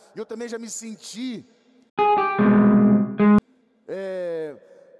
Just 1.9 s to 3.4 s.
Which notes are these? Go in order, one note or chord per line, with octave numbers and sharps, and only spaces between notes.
G#4
G4
C2 B2 G#3
G#3